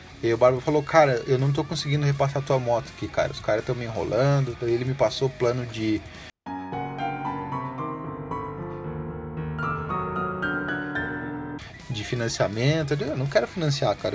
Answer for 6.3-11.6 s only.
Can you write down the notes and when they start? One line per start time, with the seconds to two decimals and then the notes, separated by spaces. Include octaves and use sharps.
6.46 F#2 G#5 A#5
6.72 F#1 F#5 G#5
6.98 D3 F5 G5
7.25 F#2 A5 B5
7.52 C3 B5 C#6
7.78 D#3 C6 D6
8.04 G1
8.31 G1 B5 C#6
8.58 F3
8.84 D#2
9.10 D#2
9.37 D#2
9.59 F6
9.63 F1 D6 E6
9.89 F#3 C#6 D#6
10.16 F#3 D#6 F6
10.42 D3 F6 G6
10.68 D3 F#6 G#6
10.95 E1 G6 A6
11.22 D3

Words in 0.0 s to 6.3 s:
E o Barba falou, cara, eu não tô conseguindo repassar tua moto aqui, cara. Os caras estão me enrolando. Daí ele me passou o plano de,